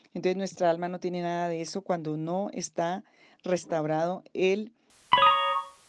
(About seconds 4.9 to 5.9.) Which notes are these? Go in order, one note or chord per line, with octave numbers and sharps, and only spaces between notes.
C#5 A#5 B5 C#6 D#6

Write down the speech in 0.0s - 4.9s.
Entonces nuestra alma no tiene nada de eso cuando no está restaurado el